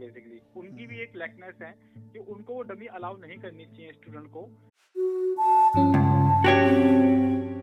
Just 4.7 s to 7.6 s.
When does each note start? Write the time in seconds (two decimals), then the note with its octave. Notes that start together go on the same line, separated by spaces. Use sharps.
4.96 F#4
5.37 A5
5.74 G2 F3 C#4 A5
5.94 C#2
6.44 F#4 G4 C#5
6.64 C4